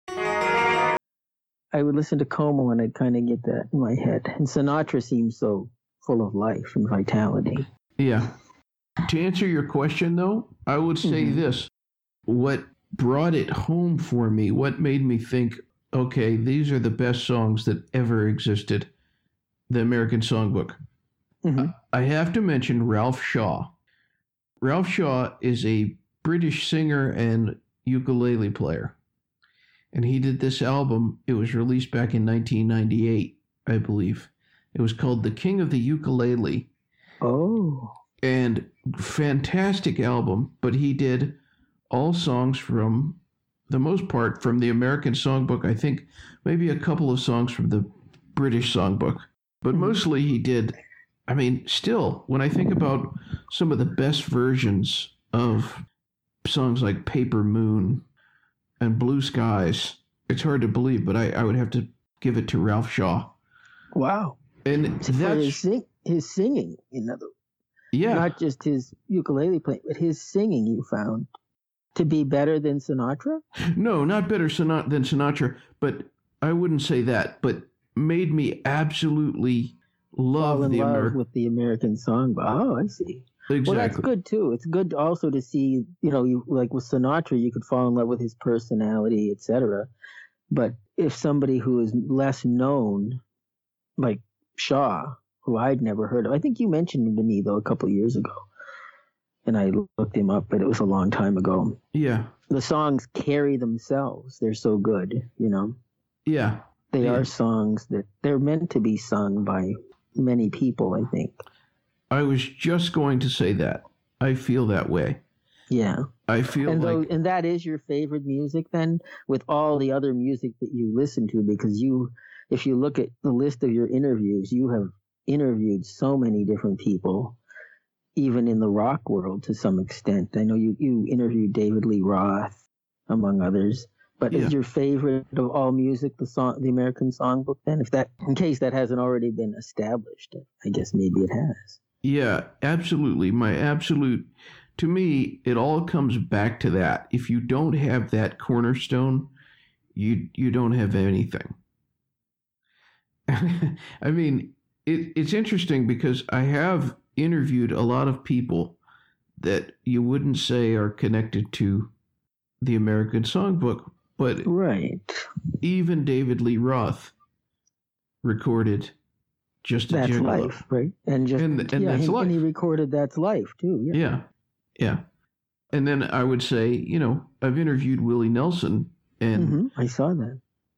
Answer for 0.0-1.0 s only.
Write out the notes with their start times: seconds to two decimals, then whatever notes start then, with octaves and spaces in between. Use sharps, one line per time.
0.08 F#4
0.17 G#3
0.25 D#4
0.41 F#3 A#4
0.54 A#3
0.57 F#4
0.65 A#3
0.73 B3 D#4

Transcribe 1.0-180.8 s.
I would listen to Como and I'd kind of get that in my head. And Sinatra seems so full of life and vitality. Yeah. To answer your question, though, I would say Mhm. this. What brought it home for me, what made me think, okay, these are the best songs that ever existed, the American Songbook. Mhm. I have to mention Ralph Shaw. Ralph Shaw is a British singer and ukulele player. And he did this album. It was released back in 1998, I believe. It was called The King of the Ukulele Oh, and fantastic album but he did all songs from the most part from the american songbook i think maybe a couple of songs from the british songbook but Mhm. mostly he did i mean still when i think about some of the best versions of songs like paper moon and blue skies it's hard to believe but i, I would have to give it to ralph shaw wow! and his, that's sing- his singing, in other, yeah not just his ukulele playing, but his singing. You found to be better than Sinatra. No, not better Sinatra than Sinatra, but I wouldn't say that. But made me absolutely love Fall in the love with the American songbook. Oh, I see. Exactly. Well, that's good too. It's good also to see, you know, you like with Sinatra, you could fall in love with his personality, etc. But if somebody who is less known, like Shaw, who I'd never heard of, I think you mentioned him to me though a couple of years ago, and I looked him up, but it was a long time ago. Yeah. The songs carry themselves; they're so good, you know. Yeah. They Yeah. are songs that they're meant to be sung by many people. I think. I was just going to say that. I feel that way. Yeah. I feel and though, like and that is your favorite music then with all the other music that you listen to because you if you look at the list of your interviews you have interviewed so many different people even in the rock world to some extent i know you you interviewed david lee roth among others but Yeah. is your favorite of all music the song the american songbook then if that in case that hasn't already been established i guess maybe it has Yeah, absolutely. My absolute, to me, it all comes back to that. If you don't have that cornerstone, you you don't have anything. I mean, it, it's interesting because I have interviewed a lot of people that you wouldn't say are connected to the American Songbook, but right even David Lee Roth recorded just a that's Gigolo. life right and just And- and yeah, that's and, life. and he recorded that's life too yeah Yeah. Yeah. And then I would say, you know, I've interviewed Willie Nelson, and hmm I saw that.